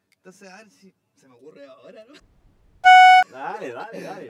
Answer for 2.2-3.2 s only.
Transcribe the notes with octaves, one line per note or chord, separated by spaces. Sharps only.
F#5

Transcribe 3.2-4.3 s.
Dale, dale, dale.